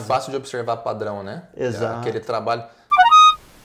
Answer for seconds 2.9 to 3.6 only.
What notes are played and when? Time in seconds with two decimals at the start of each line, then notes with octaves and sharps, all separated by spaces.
2.91 D6
2.97 F#5
3.04 A#5
3.10 D#6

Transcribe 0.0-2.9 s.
Muito fácil de observar padrão, né? Exato. É aquele trabalho,